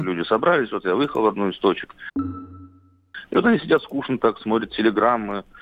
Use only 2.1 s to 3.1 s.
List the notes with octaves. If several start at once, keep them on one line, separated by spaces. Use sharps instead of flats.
F#2 E6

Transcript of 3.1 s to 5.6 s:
и вот они сидят скучно так, смотрят телеграммы,